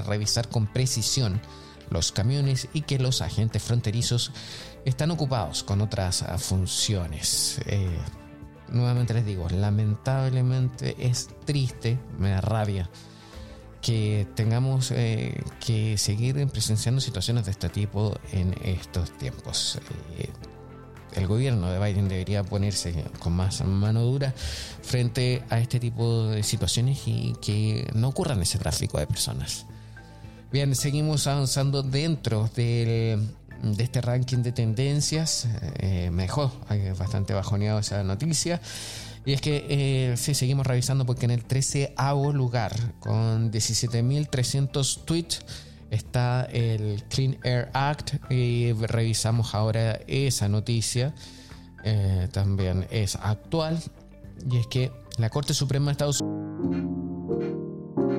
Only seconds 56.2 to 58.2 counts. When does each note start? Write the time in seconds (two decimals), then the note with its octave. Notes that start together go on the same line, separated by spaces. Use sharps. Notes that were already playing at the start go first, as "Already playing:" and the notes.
Already playing: G#2 D#3 G#3
56.59 F2 C#3 F3
57.28 D#3 G3 A#3 F4
57.97 C3 G3 C#4 F4